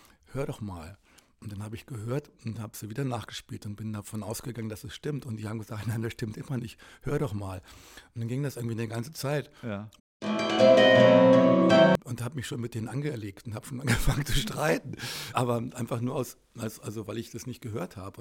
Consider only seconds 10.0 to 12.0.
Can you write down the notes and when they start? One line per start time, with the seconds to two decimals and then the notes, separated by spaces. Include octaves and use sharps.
10.22 E2 B2 A3
10.39 G5
10.49 F#5
10.58 B2 G3 C4 C5 E5
10.77 D#5 F#5
10.95 B2 F#3 A3 C4
11.33 E2 C3 F#3
11.69 E2 D#3 F#3 C4 E5 G5